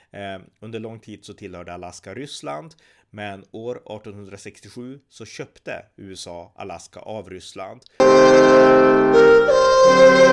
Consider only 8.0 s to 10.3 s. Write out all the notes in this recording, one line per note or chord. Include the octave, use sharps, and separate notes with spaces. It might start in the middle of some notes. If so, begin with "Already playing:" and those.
Already playing: D#3 A3 C4 G4 C5
A#4
D5
C5
D3 F#3 C4 G4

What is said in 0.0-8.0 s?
Eh, under lång tid så tillhörde Alaska Ryssland, men år 1867 så köpte USA Alaska av Ryssland